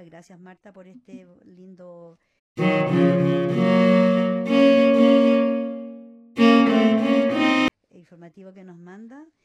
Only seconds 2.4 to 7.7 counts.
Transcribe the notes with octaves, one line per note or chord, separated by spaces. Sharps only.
D#3 F#3
C#3 F3
C#3
F#3 A#3
A#3 C#4
A#3 C#4
A#3 C#4
A3 C4
A#3 C#4
C4 D#4